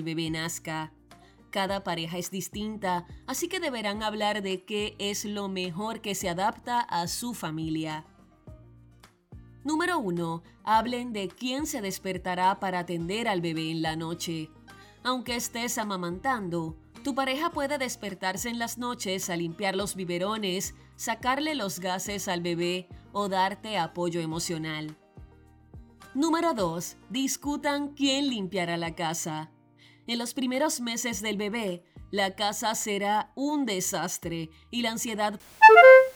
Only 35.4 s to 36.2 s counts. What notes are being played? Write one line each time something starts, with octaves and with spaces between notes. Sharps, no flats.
A5
A4
F5
C5